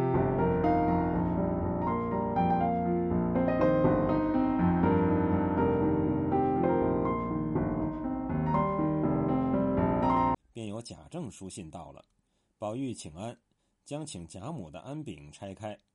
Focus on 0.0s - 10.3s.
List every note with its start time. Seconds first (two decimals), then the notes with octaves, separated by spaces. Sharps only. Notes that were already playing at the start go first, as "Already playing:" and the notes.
Already playing: C3 F3 G4
0.14 G1
0.38 F2 A#4
0.63 D#4 F5
0.88 F2 A#5
1.13 A#1
1.37 G3
1.62 A#1
1.82 A#5
1.87 A#3 C6
2.11 G3 A#5
2.36 F2 G5
2.50 G5
2.60 A#3 F5
2.85 F3
3.11 A#1
3.35 C4 C5
3.48 D#5
3.59 D#3 C5
3.84 G1
4.09 D#4
4.34 C4
4.59 F2
4.83 G2 A#4
5.08 D#4
5.33 G2
5.57 F1 A#4
5.82 D#3
6.07 F1
6.31 C4 G4
6.56 F3
6.63 C5
6.69 A#4
6.81 A#1
7.05 A#3 C6
7.30 D#3
7.55 G1
7.80 D#4
8.04 C4
8.29 D#2
8.46 A#5
8.54 G3 C6
8.79 D#3
9.03 F1
9.29 C4
9.53 G3
9.77 A#1
10.02 C4 A#5
10.10 C6
10.17 A#5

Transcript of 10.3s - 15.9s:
便有贾政书信到了。宝玉请安，将请贾母的安饼拆开，